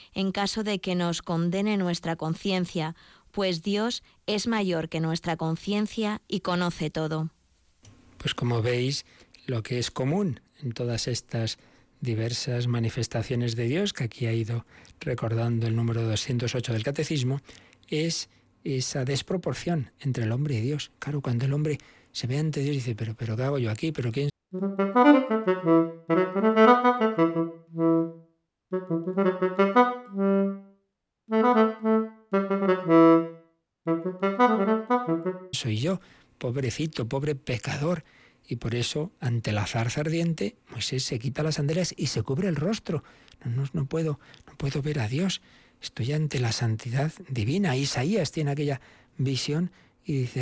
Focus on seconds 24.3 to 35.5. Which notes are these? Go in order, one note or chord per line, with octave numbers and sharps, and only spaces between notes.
F#3
G3
G3
B3
D4
C4
A3
F#3
E3
E3
F#3
G3
A3
A3
B3
B3
A3
E3
E3
E3
F#3
E3
F#3
G3
F#3
F#3
G3
B3
G3
A3
B3
A3
A3
G3
G3
G3
F#3
E3
E3
F#3
G3
B3
A3
G3
A3
B3
E3
F#3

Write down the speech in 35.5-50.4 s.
soy yo? Pobrecito, pobre pecador. Y por eso, ante la zarza ardiente, Moisés se quita las sandalias y se cubre el rostro. No, no, no, puedo, no puedo ver a Dios. Estoy ante la santidad divina. Isaías tiene aquella visión y dice,